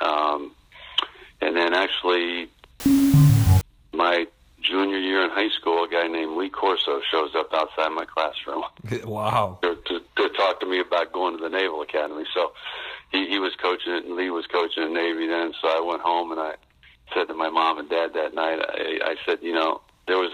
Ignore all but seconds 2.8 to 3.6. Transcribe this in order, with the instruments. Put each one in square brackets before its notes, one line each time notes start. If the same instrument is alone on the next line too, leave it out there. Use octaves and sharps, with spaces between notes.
[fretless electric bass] C#4
D3
A2
F#2